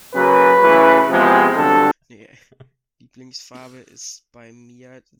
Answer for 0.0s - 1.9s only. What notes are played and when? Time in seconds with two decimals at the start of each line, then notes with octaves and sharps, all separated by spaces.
0.15 C#3 F#3 A#3 B4
0.62 C#3 E3 A3
1.09 C3 F3 G#3 B3
1.56 G2 D3 F#3 A4